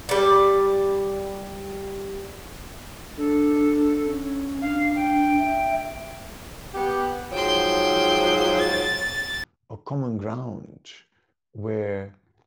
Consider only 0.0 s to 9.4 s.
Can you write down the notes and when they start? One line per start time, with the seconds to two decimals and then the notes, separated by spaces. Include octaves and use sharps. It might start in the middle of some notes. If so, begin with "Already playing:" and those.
0.09 G3 D5
3.17 D4 A4
4.06 C#4
4.62 D4 F5
4.95 G5
5.39 E5
6.74 B3 G4
7.32 G#2 F3 F#3 G5 C6
8.58 A6